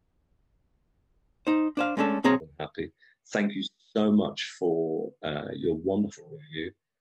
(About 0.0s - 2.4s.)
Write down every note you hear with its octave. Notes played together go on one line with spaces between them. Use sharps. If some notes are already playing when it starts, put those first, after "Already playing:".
D#4 C5
D4 C5 F5
G#3 A3 C#4 D4 A4
B1 C4 G#4 C#5 A#5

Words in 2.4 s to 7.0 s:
than happy. Thank you so much for uh, your wonderful review